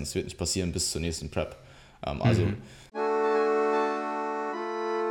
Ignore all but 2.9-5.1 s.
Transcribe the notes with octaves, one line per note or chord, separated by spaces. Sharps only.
A3 D4 F#4 A4 G#5
A5
G#5
A5
A3 F4 A4 B5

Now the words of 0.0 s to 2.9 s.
Das wird nicht passieren bis zur nächsten Prep. Ähm, also mhm.